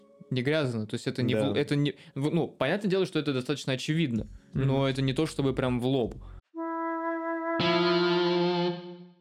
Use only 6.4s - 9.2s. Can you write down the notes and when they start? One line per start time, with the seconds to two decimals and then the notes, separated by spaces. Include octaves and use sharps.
6.55 E4
7.61 F3